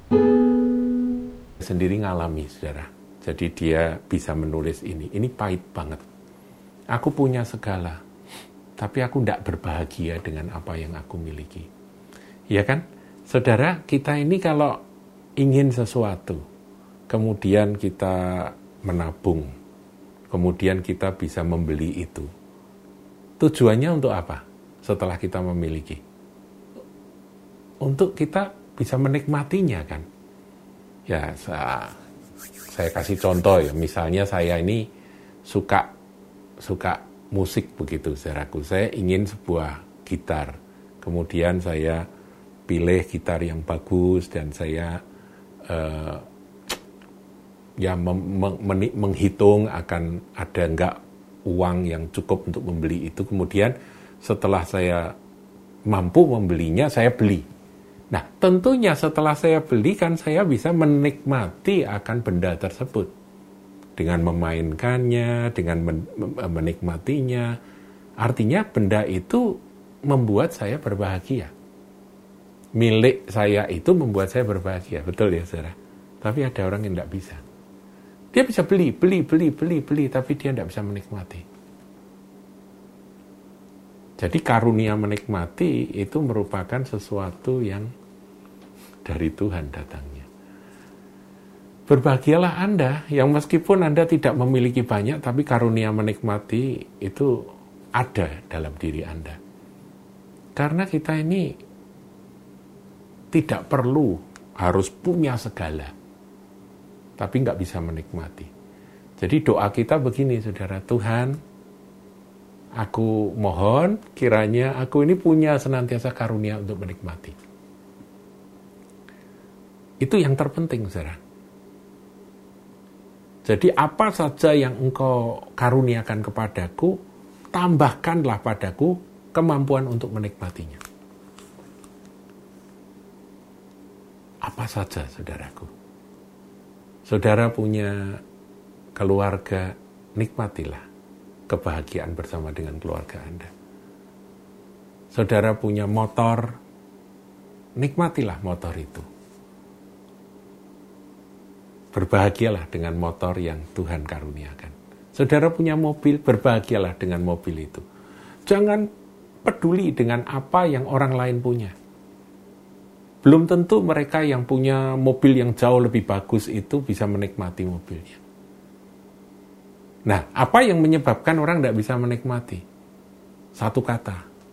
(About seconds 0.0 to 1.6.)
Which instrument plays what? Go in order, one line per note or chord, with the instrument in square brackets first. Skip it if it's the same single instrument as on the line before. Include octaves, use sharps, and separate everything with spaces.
[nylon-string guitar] B3 G#4 A4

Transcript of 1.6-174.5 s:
sendiri ngalami, saudara. Jadi dia bisa menulis ini. Ini pahit banget. Aku punya segala, tapi aku tidak berbahagia dengan apa yang aku miliki. Ya kan? Saudara, kita ini kalau ingin sesuatu, kemudian kita menabung, kemudian kita bisa membeli itu. Tujuannya untuk apa? Setelah kita memiliki. Untuk kita bisa menikmatinya kan. Ya, saya, saya kasih contoh ya, misalnya saya ini suka suka musik begitu, saudaraku. Saya ingin sebuah gitar. Kemudian saya pilih gitar yang bagus dan saya uh, ya menghitung akan ada enggak uang yang cukup untuk membeli itu. Kemudian setelah saya mampu membelinya, saya beli Nah, tentunya setelah saya beli kan saya bisa menikmati akan benda tersebut dengan memainkannya, dengan men menikmatinya. Artinya benda itu membuat saya berbahagia. Milik saya itu membuat saya berbahagia, betul ya saudara? Tapi ada orang yang tidak bisa. Dia bisa beli, beli, beli, beli, beli, tapi dia tidak bisa menikmati. Jadi karunia menikmati itu merupakan sesuatu yang dari Tuhan datangnya. Berbahagialah Anda yang meskipun Anda tidak memiliki banyak, tapi karunia menikmati itu ada dalam diri Anda. Karena kita ini tidak perlu harus punya segala tapi nggak bisa menikmati. Jadi doa kita begini, saudara Tuhan, aku mohon kiranya aku ini punya senantiasa karunia untuk menikmati. Itu yang terpenting, saudara. Jadi apa saja yang engkau karuniakan kepadaku, tambahkanlah padaku kemampuan untuk menikmatinya. Apa saja, saudaraku Saudara punya keluarga, nikmatilah kebahagiaan bersama dengan keluarga Anda. Saudara punya motor, nikmatilah motor itu. Berbahagialah dengan motor yang Tuhan karuniakan. Saudara punya mobil, berbahagialah dengan mobil itu. Jangan peduli dengan apa yang orang lain punya. Belum tentu mereka yang punya mobil yang jauh lebih bagus itu bisa menikmati mobilnya. Nah, apa yang menyebabkan orang tidak bisa menikmati? Satu kata,